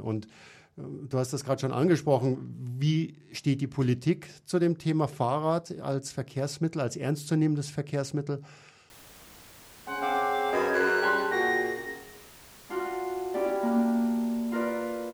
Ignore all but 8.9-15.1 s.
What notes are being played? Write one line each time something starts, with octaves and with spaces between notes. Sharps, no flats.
C#3 C5 F#5 G#5
C#3 C4 F5 F#5 D6
F#2 B4 D#5 G#6
F#2 F#6
G3 G5 A5 C6
A#2 F#4 G5 A#6
D4 F4 F#4
C#4 E4 G4 D5
A#3 D4
F4 A#4 B4 D5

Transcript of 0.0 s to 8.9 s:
Und äh, du hast das gerade schon angesprochen. Wie steht die Politik zu dem Thema Fahrrad als Verkehrsmittel, als ernstzunehmendes Verkehrsmittel?